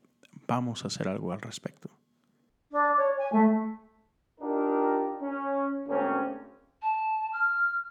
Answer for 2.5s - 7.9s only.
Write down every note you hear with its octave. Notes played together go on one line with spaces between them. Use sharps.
D4
C#5
G#5
A3
D4 D#4 F4 G4 A#4
C#4
D2 G#2 A#3 C4 C#4
A5
F6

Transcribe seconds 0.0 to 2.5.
vamos a hacer algo al respecto.